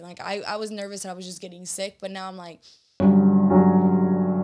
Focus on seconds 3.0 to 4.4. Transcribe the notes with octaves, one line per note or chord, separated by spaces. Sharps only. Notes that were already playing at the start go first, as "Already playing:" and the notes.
Already playing: G1 G2 F#3 C#4
G1 G2 F#3 C#4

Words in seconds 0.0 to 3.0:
Like I, I was nervous that I was just getting sick, but now I'm like,